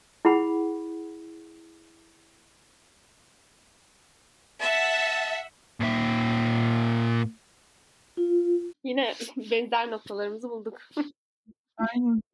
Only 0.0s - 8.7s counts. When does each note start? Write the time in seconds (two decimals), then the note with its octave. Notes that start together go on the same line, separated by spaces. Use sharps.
0.25 E4 G#4 F#5 B5
4.61 E5 F#5 A5
5.80 A#2 E5
8.17 F4